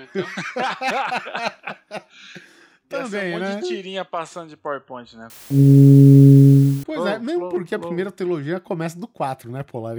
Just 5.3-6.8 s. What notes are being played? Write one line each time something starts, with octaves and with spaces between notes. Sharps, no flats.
C#3